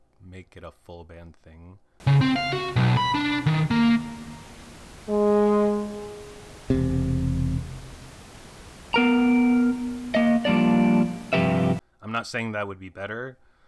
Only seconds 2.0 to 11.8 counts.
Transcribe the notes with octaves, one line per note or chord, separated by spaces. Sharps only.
C#3
C4
F5
F#4
B1
B5
D4
D#3
A#3
G#3
E1 C3
B3 A#4 A#5
A#3 D#5
F3 G3 A#3 D4 D5
G2 C3 F3 G4 B4 E5